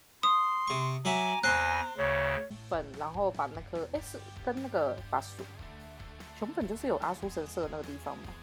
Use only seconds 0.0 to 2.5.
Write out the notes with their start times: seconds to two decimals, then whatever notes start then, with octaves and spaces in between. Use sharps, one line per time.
0.23 C6 D#6
0.68 C3 C#6
1.05 F#3 F#4 E5 G#5 A#5 D6
1.43 E2 C4 C5 G#5 C6 F#6 A#6
1.97 D2 C#3 C#5